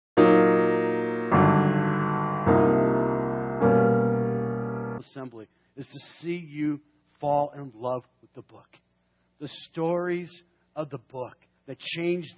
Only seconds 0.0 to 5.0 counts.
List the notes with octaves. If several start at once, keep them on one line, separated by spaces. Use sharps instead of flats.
A#2 F#3 A#3 D#4
G#1 G2 D3 F#3
C2 C3 F3 A#3 D#4
B2 G3 A#3 C#4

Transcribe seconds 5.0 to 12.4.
assembly is to see you fall in love with the book. The stories of the book that changed